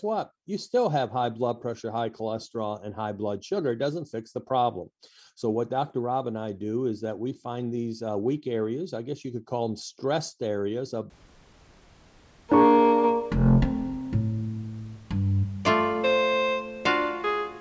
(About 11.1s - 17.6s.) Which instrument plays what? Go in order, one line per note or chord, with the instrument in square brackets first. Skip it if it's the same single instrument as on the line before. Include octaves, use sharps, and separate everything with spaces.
[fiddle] A#3 [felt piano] D4 G#4 C#6
[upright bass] F1
C4
A2
G2
[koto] A3 F4 D5
[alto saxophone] C5
[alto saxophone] D4 [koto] F4 F#4 F5
[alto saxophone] G#4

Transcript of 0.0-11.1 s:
what? You still have high blood pressure, high cholesterol, and high blood sugar. It doesn't fix the problem. So, what Dr. Rob and I do is that we find these uh, weak areas, I guess you could call them stressed areas of